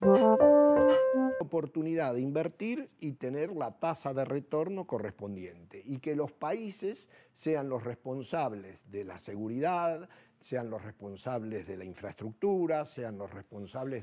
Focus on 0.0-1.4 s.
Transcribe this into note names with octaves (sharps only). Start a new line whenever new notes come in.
G3 C5
C4
A3
D4 D5
C5
C4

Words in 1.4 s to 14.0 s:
oportunidad de invertir y tener la tasa de retorno correspondiente y que los países sean los responsables de la seguridad, sean los responsables de la infraestructura, sean los responsables